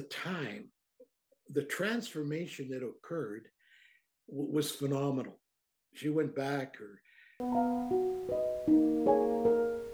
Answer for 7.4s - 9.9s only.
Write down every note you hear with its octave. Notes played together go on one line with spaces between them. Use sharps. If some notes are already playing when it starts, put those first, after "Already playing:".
Already playing: B3
F5 A#5
F#4
B4 D#5
A#3 D#4
G#4 C#5 G#5
A#4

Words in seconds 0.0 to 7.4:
time, the transformation that occurred w- was phenomenal. She went back, or